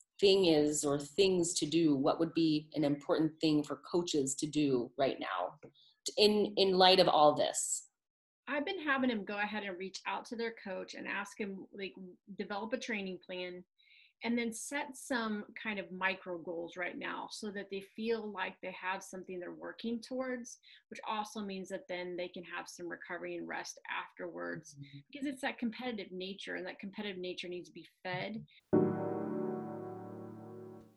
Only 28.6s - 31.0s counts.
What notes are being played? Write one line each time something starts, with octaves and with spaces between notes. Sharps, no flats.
A2 D#3 F#3 G3 D4 F#4